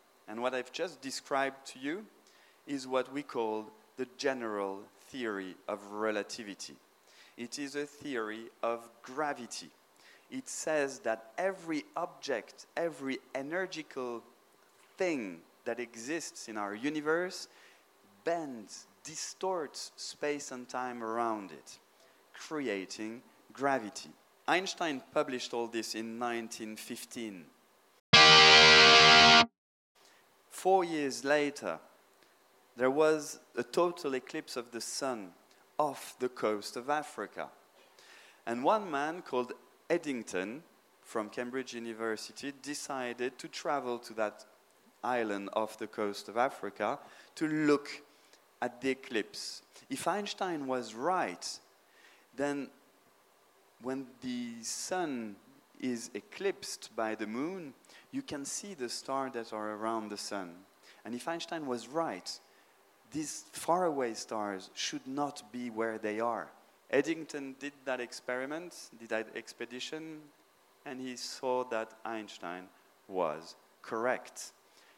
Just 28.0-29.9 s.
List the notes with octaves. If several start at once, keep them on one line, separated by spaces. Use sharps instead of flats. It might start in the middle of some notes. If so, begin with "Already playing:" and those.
A#3 G4